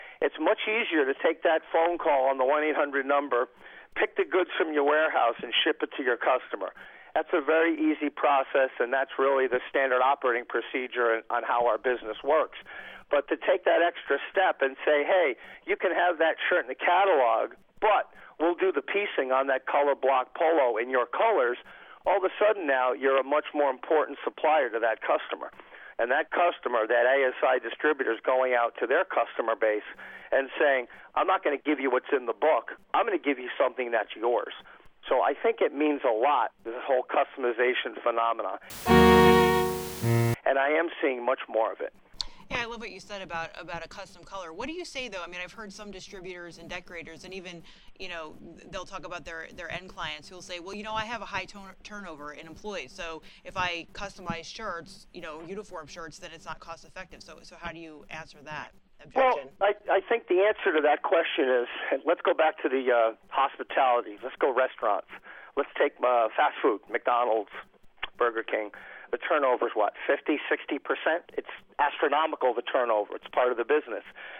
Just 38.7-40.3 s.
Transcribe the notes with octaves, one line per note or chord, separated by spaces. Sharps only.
D#2 D#3 F#3 A#3 F#4 A#4
A#2